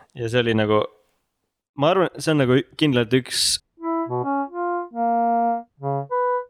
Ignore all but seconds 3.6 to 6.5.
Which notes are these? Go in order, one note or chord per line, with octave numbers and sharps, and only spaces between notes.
E4
B2
C#4
F4
A#3
C#3
B4